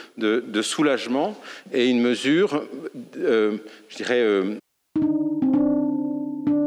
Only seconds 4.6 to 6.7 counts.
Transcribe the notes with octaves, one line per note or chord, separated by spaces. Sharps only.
D#4
D4
C4
D4
D4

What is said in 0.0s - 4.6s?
de, soulagement et une mesure, je dirais,